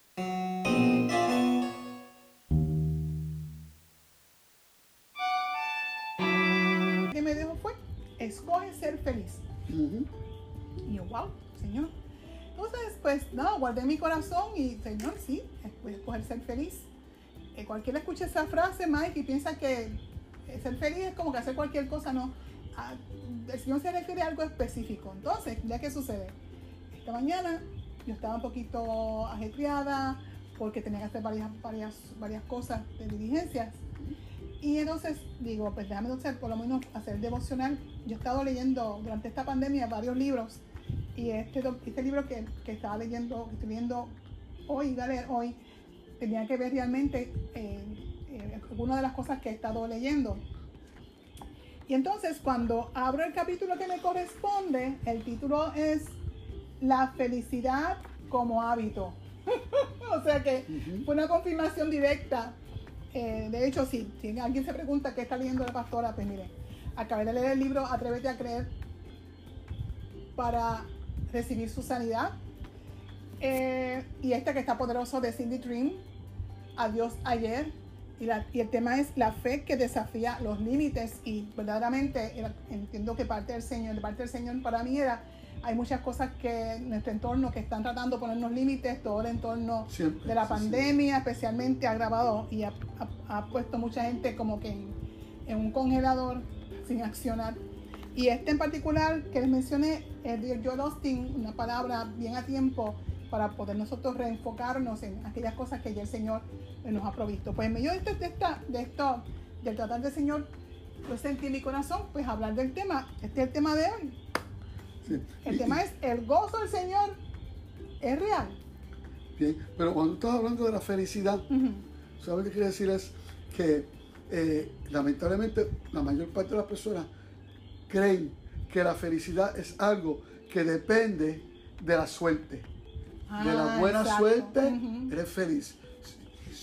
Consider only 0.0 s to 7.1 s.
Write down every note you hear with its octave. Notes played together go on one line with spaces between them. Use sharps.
F#3
A#1 B2 C4 D#5 D#6
F4 G#4 D5 E5
B3 A5 C#6
C#5
D#2
F#5 D6
A5
F#3 E4 D6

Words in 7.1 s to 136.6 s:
que me dijo fue, escoge ser feliz. Y yo, wow, Señor. Entonces, pues nada, guardé mi corazón y, Señor, sí, voy a escoger ser feliz. Eh, cualquiera escucha esa frase, Mike, y piensa que eh, ser feliz es como que hacer cualquier cosa, no. Ah, el Señor se refiere a algo específico. Entonces, ya que sucede, mañana yo estaba un poquito ajetreada porque tenía que hacer varias, varias, varias cosas de diligencias. Y entonces digo, pues déjame entonces por lo menos hacer devocional. Yo he estado leyendo durante esta pandemia varios libros y este, este libro que, que estaba leyendo, que estoy viendo hoy, iba a leer hoy, tenía que ver realmente eh, eh, de las cosas que he estado leyendo. Y entonces cuando abro el capítulo que me corresponde, el título es La felicidad como hábito. o sea que fue una confirmación directa. Eh, de hecho, sí, si alguien se pregunta qué está leyendo la pastora, pues mire, acabé de leer el libro Atrévete a creer para recibir su sanidad. Eh, y este que está poderoso de Cindy Dream, Adiós ayer. Y, la- y el tema es la fe que desafía los límites. Y verdaderamente era- entiendo que parte del Señor, de parte del Señor para mí era, hay muchas cosas que en nuestro entorno que están tratando de ponernos límites, todo el entorno Siempre, de la sí, sí. pandemia especialmente ha agravado y ha, ha- ha puesto mucha gente como que en, en un congelador sin accionar. Y este en particular que les mencioné es de Joel Austin, una palabra bien a tiempo para poder nosotros reenfocarnos en aquellas cosas que ya el Señor nos ha provisto. Pues en medio de, este- de, esta, de esto, del tratar del Señor, yo sentí en mi corazón, pues hablar del tema. Este es el tema de hoy. Sí. El Y- tema es el gozo del Señor es real. Bien, pero cuando estás hablando de la felicidad, Ujú. ¿sabes lo que quiere decir? Es que eh, lamentablemente la mayor parte de las personas creen que la felicidad es algo que depende de la suerte. de la Ah, buena exacto. suerte, eres feliz. Si,